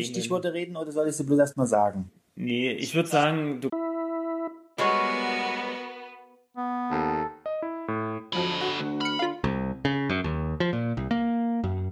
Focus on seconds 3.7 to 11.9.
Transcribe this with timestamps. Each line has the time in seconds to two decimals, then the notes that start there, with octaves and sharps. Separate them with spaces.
3.72 E4
4.78 G3 G#3 B3 F#4 A#4 C#5
6.57 B3
6.91 D#2 A4
7.46 D#5
7.62 E4
7.88 A2
8.33 F2 D3 F3 F#3 B5
8.61 F#4
8.79 D2
9.01 B5 F6 C#7
9.19 D3 F4 F5
9.44 C2
9.85 C#3
10.10 F#2
10.24 D#2
10.60 F3
10.73 A#2
10.97 C2
11.11 A#3
11.64 F#2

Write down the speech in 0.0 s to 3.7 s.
Stichworte reden oder soll ich sie bloß erst mal sagen? Nee, ich würde sagen, du